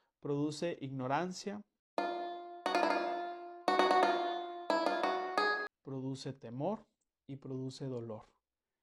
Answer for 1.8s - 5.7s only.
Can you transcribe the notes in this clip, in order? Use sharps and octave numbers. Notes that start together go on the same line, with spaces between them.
F4
F#4
F4
E4
F4
F#4
F#4
F#4
F4
E4
F4
F#4
G#4